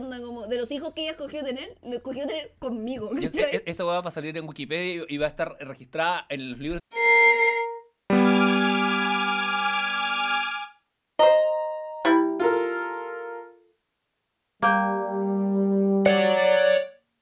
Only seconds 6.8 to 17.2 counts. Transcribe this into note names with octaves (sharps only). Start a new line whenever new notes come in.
A#4 C7
G3 B3 G#5 D6 F6
C5 D#5 A#5
G3 E4
F4 A4 A#4
G3 A#3 G5
C#5 D5 F#5